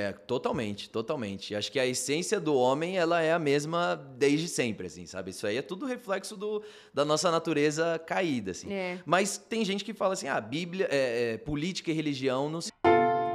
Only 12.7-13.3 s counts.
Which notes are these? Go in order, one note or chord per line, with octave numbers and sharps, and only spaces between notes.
F4 A4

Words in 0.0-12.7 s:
É, totalmente, totalmente. Acho que a essência do homem, ela é a mesma desde sempre, assim, sabe? Isso aí é tudo reflexo do, da nossa natureza caída, assim. É. Mas tem gente que fala assim, ah, Bíblia, é, é, política e religião não se